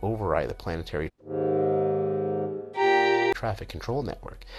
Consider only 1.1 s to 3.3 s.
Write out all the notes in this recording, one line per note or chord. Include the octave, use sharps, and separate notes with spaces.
D#2 G#2
A#2 G4 A#5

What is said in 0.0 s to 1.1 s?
override the planetary